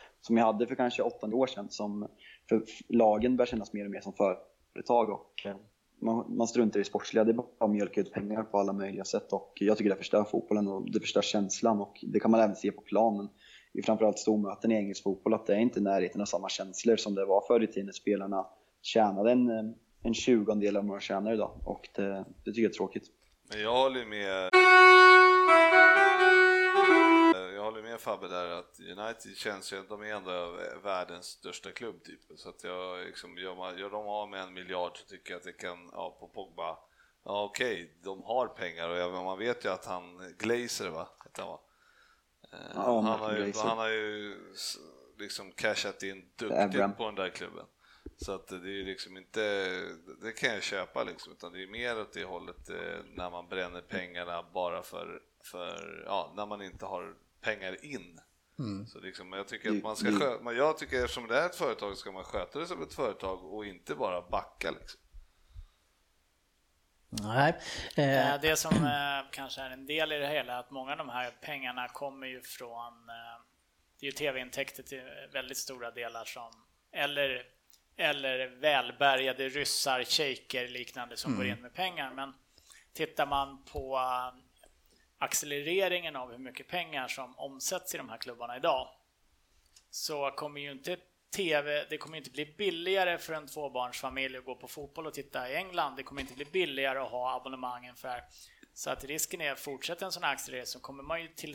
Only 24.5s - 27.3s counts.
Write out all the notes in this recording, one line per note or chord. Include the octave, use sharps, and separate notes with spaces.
F#4
E4
F#4
G4
F#4
G4
F#4
E4